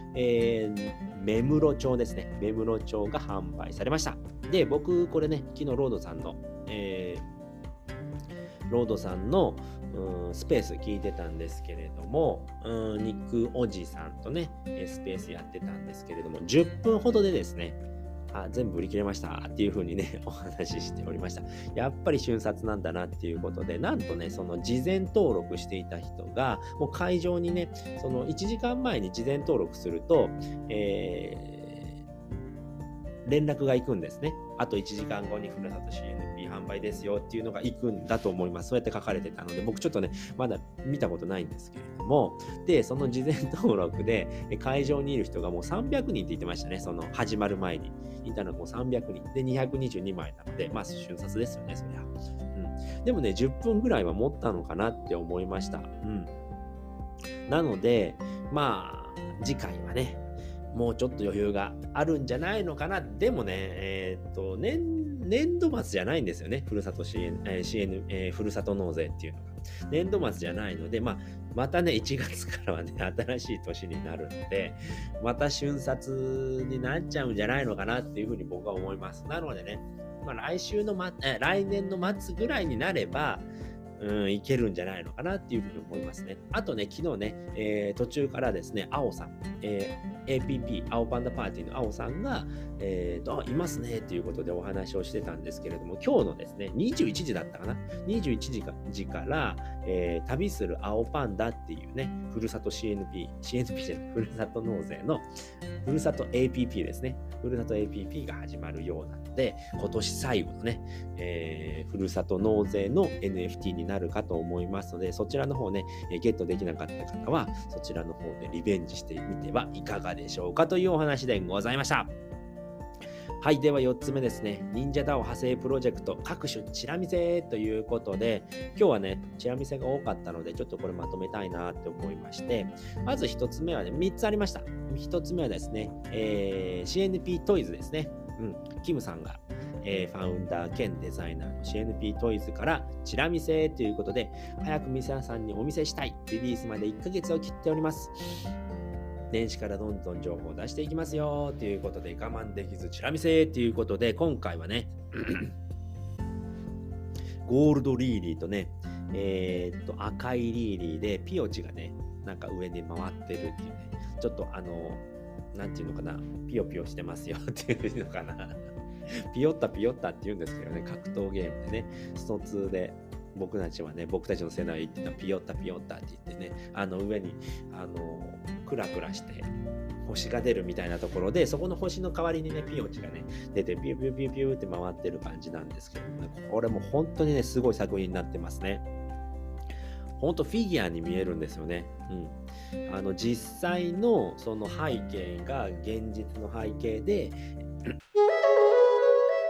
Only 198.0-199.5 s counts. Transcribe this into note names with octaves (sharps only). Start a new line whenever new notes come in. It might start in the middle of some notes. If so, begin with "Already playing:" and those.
G#4
E5
C#5
G#4
B4
C#5
E5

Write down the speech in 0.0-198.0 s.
えー、目室町ですね。目室町が販売されました。で、僕、これね、昨日ロードさんの、えーロードさんの うんスペース聞いてたんですけれども、うん肉おじさんとね、スペースやってたんですけれども、10分ほどでですね、あ全部売り切れましたっていう風にね、 お話ししておりました。やっぱり瞬殺なんだなっていうことで、なんとね、その事前登録していた人が、もう会場にね、その1時間前に事前登録すると、えー連絡が行くんですね。あと1時間後にふるさと CNP 販売ですよっていうのが行くんだと思います。そうやって書かれてたので、僕ちょっとね、まだ見たことないんですけれども、で、その事前登録で 会場にいる人がもう300人って言ってましたね。その始まる前に いたのがもう300人。で、222枚なので、まあ瞬殺ですよね、そりゃ。うん。でもね、10分ぐらいは持ったのかなって思いました。うん。なので、まあ、次回はね、もうちょっと余裕があるんじゃないのかな。でもね、えー、っと、年、年度末じゃないんですよね。ふるさと支援、えー、支援、えー、ふるさと納税っていうのが。年度末じゃないので、まあ、またね、1月からはね、 新しい年になるので、また瞬殺になっちゃうんじゃないのかなっていうふうに僕は思います。なのでね、まあ、来週の、ま、え来年の末ぐらいになれば、うん、いけるんじゃないのかなっていうふうに思いますね。あとね、昨日ね、えー、途中からですね、青さん、えー、APP、青パンダパーティーの青さんが、えーと、いますねっていうことでお話をしてたんですけれども、今日のですね、21時だったかな ?21 時か時から、えー、旅する青パンダっていうね、ふるさと CNP、CNP じゃない、ふるさと納税の、ふるさと APP ですね。ふるさと APP が始まるようなので、今年最後のね、えー、ふるさと納税の NFT になるかと思いますので、そちらの方ね、ゲットできなかった方は、そちらの方でリベンジしてみてはいかがでしょうかというお話でございました。はい。では4つ目ですね。忍者 DAO 派生プロジェクト各種チラ見せということで、今日はね、チラ見せが多かったので、ちょっとこれまとめたいなって思いまして、まず1つ目はね、3つありました。1つ目はですね、えー、CNP トイズですね。うん。キムさんが えー、ファウンダー兼デザイナーの CNP トイズからチラ見せということで、早く店屋さんにお見せしたい。リリースまで1ヶ月を切っております。年始からどんどん情報を出していきますよということで、我慢できずチラ見せということで、今回はね、ゴールドリーリーとね、えー、っと、赤いリーリーで、ピオチがね、なんか上に回ってるっていうね、ちょっとあの、なんていうのかな、ピヨピヨしてますよっていうのかな。ピヨッタピヨッタって言うんですけどね、格闘ゲームでね、スト2で 僕たちはね、僕たちの世代言ってたピヨッタピヨッタって言ってね、あの上に、あの、クラクラして星が出るみたいなところで、そこの星の代わりにね、ピヨチがね、出てピュピュピュピュって回ってる感じなんですけどもね、これも本当にね、すごい作品になってますね。ほんとフィギュアに見えるんですよね。うん。あの、実際のその背景が現実の背景で、